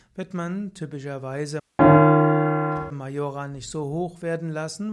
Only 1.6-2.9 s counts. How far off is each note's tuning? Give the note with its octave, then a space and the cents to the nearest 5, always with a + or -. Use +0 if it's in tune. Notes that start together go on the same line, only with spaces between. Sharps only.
D#3 -30 C#4 +0 F4 -35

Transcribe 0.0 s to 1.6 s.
wird man typischerweise